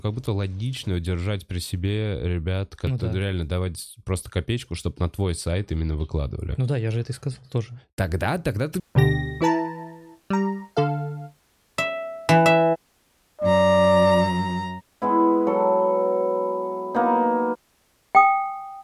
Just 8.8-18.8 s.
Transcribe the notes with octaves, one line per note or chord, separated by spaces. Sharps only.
D2 B2 D3 G4 A#6
E3 E4 B4 A5 A#5
G3 A#5
D3 A4 F5
E5
E3
E5
F#2 D5 A#5
G#3 B3 E4
F#3 A4
A#3 B3 D#4
G5 G#5 D#6